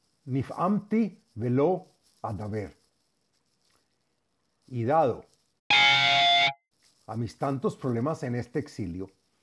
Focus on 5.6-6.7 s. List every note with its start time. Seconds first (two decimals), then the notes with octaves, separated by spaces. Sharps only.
5.71 F5 G#5